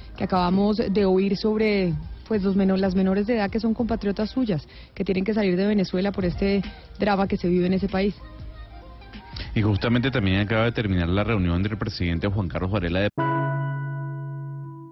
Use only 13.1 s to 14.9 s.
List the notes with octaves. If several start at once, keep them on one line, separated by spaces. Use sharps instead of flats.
C#3 E4 B5 F#6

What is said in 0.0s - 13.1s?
que acabamos de oír sobre pues los menor, las menores de edad que son compatriotas suyas, que tienen que salir de Venezuela por este drama que se vive en ese país? Y justamente también acaba de terminar la reunión entre el presidente Juan Carlos Varela de